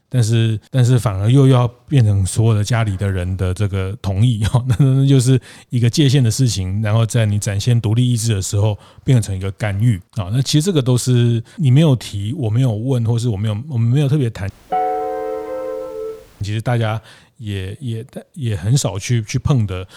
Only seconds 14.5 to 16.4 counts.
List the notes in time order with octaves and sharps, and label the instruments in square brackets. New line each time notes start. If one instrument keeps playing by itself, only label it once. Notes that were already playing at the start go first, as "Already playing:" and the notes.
[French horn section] D#4 A#4 C5 [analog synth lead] A4 [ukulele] F#5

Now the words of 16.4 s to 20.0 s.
其实大家也也也很少去去碰的。